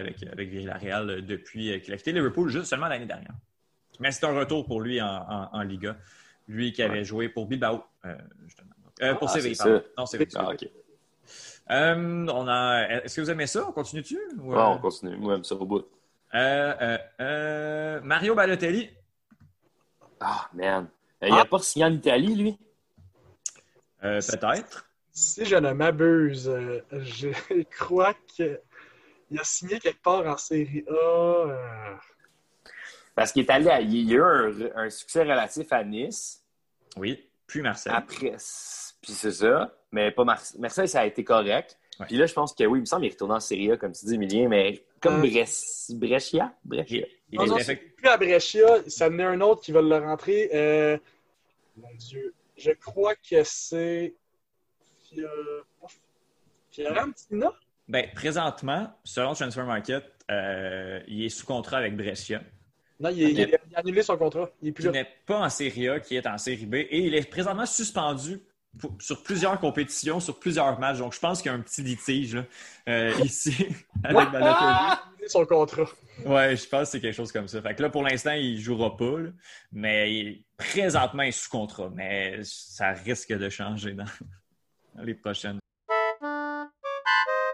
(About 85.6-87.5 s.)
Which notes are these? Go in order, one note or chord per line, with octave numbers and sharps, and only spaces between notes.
A4 E5 B5
D4
C#5 D6
A5 B5 C6 F#6 G6
C5 D#5